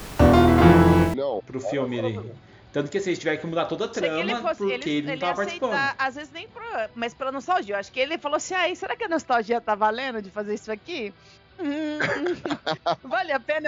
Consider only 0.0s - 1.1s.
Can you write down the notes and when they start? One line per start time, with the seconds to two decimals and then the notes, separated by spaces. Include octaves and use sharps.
0.19 E1 E2 B2 D4
0.33 F4
0.48 E4
0.58 F1 F2 E3 F4
0.70 E4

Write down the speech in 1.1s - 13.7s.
não. Pro filme ali. Tanto que assim, eles tiveram que mudar toda a trama ele fosse, porque ele, não ele tava ia participando. aceitar, às vezes nem pro, mas pela nostalgia. Eu acho que ele falou assim: aí, será que a nostalgia tá valendo de fazer isso aqui? Hum, vale a pena